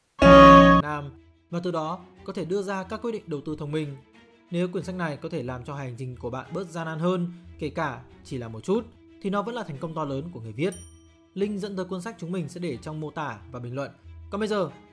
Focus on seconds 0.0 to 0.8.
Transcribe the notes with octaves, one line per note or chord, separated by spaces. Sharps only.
B1 D#3 F3 C#4 C#5 D#5